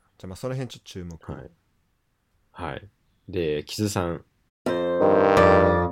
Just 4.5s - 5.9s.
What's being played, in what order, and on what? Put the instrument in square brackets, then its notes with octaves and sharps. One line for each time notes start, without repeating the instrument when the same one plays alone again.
[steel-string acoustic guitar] F2 C5
[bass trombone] G2 [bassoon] D#3
[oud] F2 [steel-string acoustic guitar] D5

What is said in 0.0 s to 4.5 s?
じゃあまあその辺ちょっと注目はい。はい。で、キズさん。